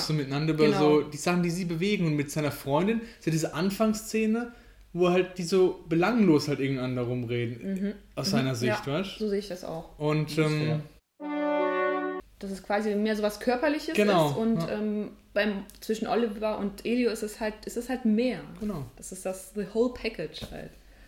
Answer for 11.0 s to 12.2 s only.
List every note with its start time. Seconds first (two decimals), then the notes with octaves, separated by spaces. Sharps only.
11.21 F#3 D4
11.58 F#4